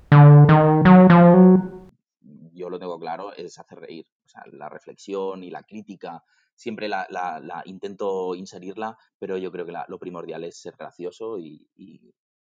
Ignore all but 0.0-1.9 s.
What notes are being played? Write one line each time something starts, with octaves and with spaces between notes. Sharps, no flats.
D3
D#3
F#3
F3
F#3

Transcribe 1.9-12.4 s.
yo lo tengo claro, es hacer reír. O sea, la reflexión y la crítica siempre la, la, intento inserirla, pero yo creo que lo primordial es ser gracioso y,